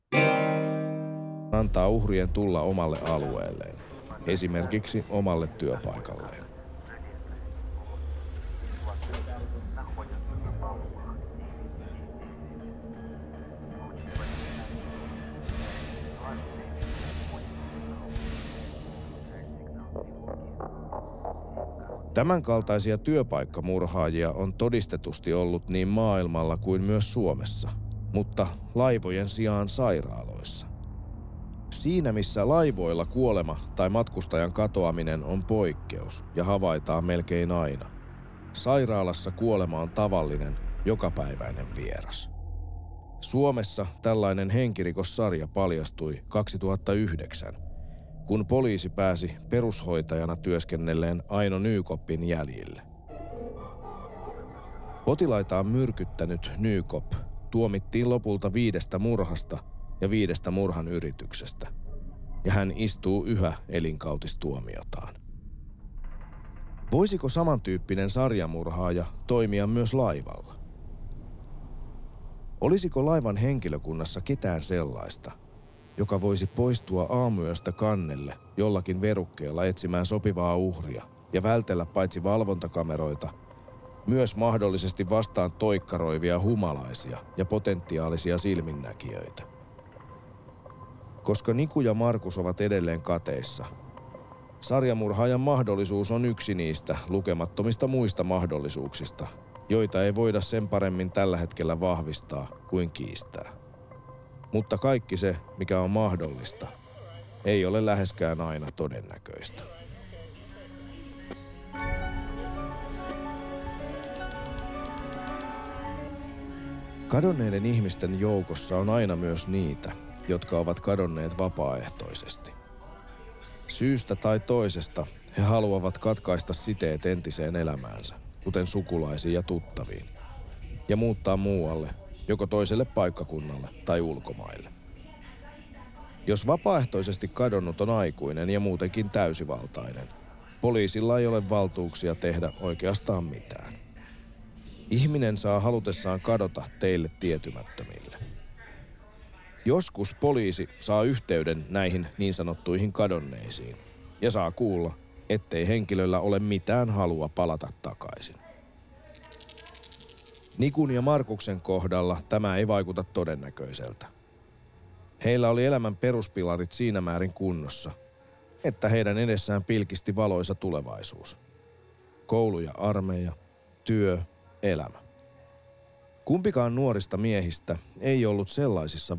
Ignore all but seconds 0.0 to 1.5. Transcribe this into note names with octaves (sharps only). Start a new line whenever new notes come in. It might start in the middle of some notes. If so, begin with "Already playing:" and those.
D#3 G3 C4 G4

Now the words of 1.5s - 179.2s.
antaa uhrien tulla omalle alueelleen, esimerkiksi omalle työpaikalleen. Tämänkaltaisia työpaikkamurhaajia on todistetusti ollut niin maailmalla kuin myös Suomessa, mutta laivojen sijaan sairaaloissa. Siinä missä laivoilla kuolema tai matkustajan katoaminen on poikkeus ja havaitaan melkein aina, sairaalassa kuolema on tavallinen, jokapäiväinen vieras. Suomessa tällainen henkirikossarja paljastui 2009 kun poliisi pääsi perushoitajana työskennelleen Aino Nykoppin jäljille. Potilaitaan myrkyttänyt Nykop tuomittiin lopulta viidestä murhasta ja viidestä murhan yrityksestä, ja hän istuu yhä elinkautistuomiotaan. Voisiko samantyyppinen sarjamurhaaja toimia myös laivalla? Olisiko laivan henkilökunnassa ketään sellaista– joka voisi poistua aamuyöstä kannelle jollakin verukkeella etsimään sopivaa uhria ja vältellä paitsi valvontakameroita, myös mahdollisesti vastaan toikkaroivia humalaisia ja potentiaalisia silminnäkijöitä. Koska Niku ja Markus ovat edelleen kateissa, sarjamurhaajan mahdollisuus on yksi niistä lukemattomista muista mahdollisuuksista, joita ei voida sen paremmin tällä hetkellä vahvistaa kuin kiistää. Mutta kaikki se, mikä on mahdollista, ei ole läheskään aina todennäköistä. Kadonneiden ihmisten joukossa on aina myös niitä, jotka ovat kadonneet vapaaehtoisesti. Syystä tai toisesta he haluavat katkaista siteet entiseen elämäänsä, kuten sukulaisiin ja tuttaviin, ja muuttaa muualle joko toiselle paikkakunnalle tai ulkomaille. Jos vapaaehtoisesti kadonnut on aikuinen ja muutenkin täysivaltainen, poliisilla ei ole valtuuksia tehdä oikeastaan mitään. Ihminen saa halutessaan kadota teille tietymättömille. Joskus poliisi saa yhteyden näihin niin sanottuihin kadonneisiin ja saa kuulla, ettei henkilöllä ole mitään halua palata takaisin. Nikun ja Markuksen kohdalla tämä ei vaikuta todennäköiseltä. Heillä oli elämän peruspilarit siinä määrin kunnossa, että heidän edessään pilkisti valoisa tulevaisuus. Koulu ja armeija, työ, elämä. Kumpikaan nuorista miehistä ei ollut sellaisissa